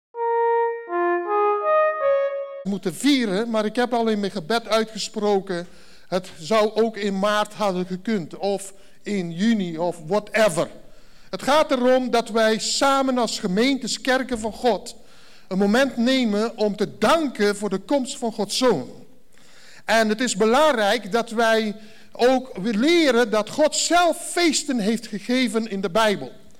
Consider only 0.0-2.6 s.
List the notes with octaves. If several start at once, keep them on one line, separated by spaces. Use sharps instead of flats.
A#4
F4
G#4
D#5
C#5